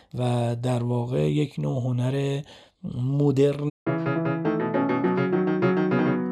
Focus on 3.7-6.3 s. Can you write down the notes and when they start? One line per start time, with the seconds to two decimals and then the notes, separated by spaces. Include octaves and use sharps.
3.86 C#3 E3
4.06 C#3
4.16 E3
4.25 C#3
4.45 D#3 A3
4.60 B2
4.74 B2 C#4
4.89 B2
5.03 B2 F#3
5.17 C#3
5.33 D#3 F#3
5.47 D#3
5.62 C#3 F#3
5.77 D#3
5.91 C#3 B3
5.99 D#3
6.06 C#3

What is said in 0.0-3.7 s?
و در واقع یک نوع هنر مدرن